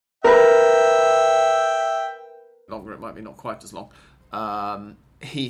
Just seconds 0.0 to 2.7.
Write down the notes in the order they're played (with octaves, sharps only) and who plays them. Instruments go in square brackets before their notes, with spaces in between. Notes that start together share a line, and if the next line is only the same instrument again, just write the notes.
[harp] A#4 B4 [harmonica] E5 G5